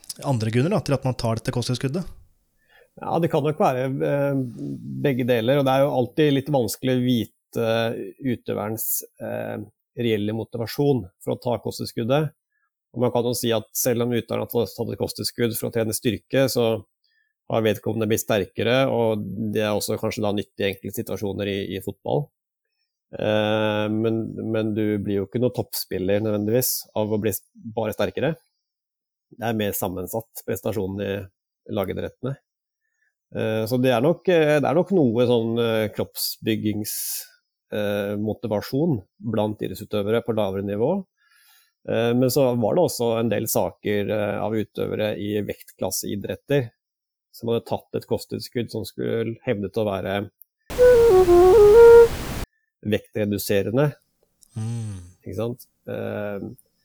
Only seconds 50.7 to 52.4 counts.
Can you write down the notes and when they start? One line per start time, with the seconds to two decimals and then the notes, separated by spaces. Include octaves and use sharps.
50.79 B4
50.95 A#4
51.10 F#4
51.26 F4
51.42 F#4
51.53 A#4
51.58 G#4
51.74 A#4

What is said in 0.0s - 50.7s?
andre grunner da, til at man tar dette kosttilskuddet? Ja, det kan nok være øh, begge deler. Og det er jo alltid litt vanskelig å vite utøverens øh, reelle motivasjon for å ta kosttilskuddet. Og man kan jo si at selv om utøveren har tatt et kosttilskudd for å trene styrke, så har vedkommende blitt sterkere, og det er også kanskje da nyttig i enkelte situasjoner i, i fotball. Eh, men, men, du blir jo ikke noe toppspiller nødvendigvis av å bli bare sterkere. Det er mer sammensatt prestasjon i lagidrettene. Eh, så det er, nok, det er, nok, noe sånn eh, kroppsbyggingsmotivasjon eh, blant idrettsutøvere på lavere nivå. Eh, men så var det også en del saker eh, av utøvere i vektklasseidretter som hadde tatt et kosttilskudd som skulle hevdet å være